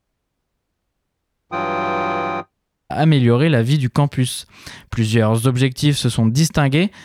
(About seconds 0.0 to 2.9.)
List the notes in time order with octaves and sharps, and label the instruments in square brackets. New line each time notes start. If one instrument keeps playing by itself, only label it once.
[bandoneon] G2 E3 F#3 F4 G5 D#6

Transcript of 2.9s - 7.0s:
améliorer la vie du campus. Plusieurs objectifs se sont distingués,